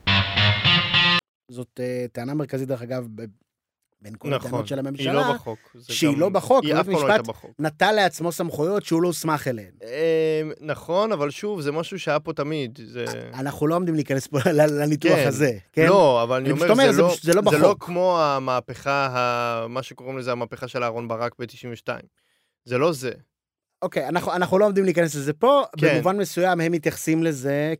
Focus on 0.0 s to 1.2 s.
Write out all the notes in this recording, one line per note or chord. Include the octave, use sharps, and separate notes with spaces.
G2
G#2
F3
F3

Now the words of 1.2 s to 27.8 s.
זאת uh, טענה מרכזית, דרך אגב, בין כל נכון, הטענות של היא הממשלה, לא בחוק. שהיא גם- לא בחוק, היא אף פעם לא הייתה בחוק. נטל לעצמו סמכויות שהוא לא הוסמך אליהן. אה, נכון, אבל שוב, זה משהו שהיה פה תמיד. זה... אנחנו לא עומדים להיכנס פה לניתוח כן. הזה, כן? לא, אבל אני אני אומר, אומר, זה זה לא- פשוט- זה לא זה לא בחוק. כמו המהפכה, ה- מה שקוראים לזה המהפכה של אהרן ברק ב-92. זה לא זה. אוקיי, אנחנו, אנחנו לא עומדים להיכנס לזה פה, כן. במובן מסוים הם מתייחסים לזה